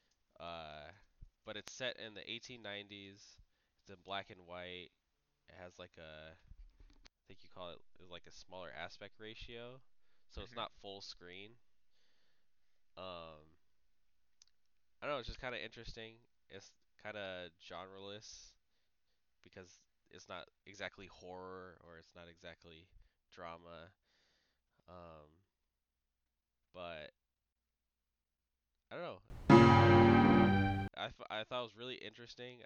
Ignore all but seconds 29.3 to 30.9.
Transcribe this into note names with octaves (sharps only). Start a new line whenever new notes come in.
G2 A#2 C#3 G5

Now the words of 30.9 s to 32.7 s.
I, th- I thought it was really interesting.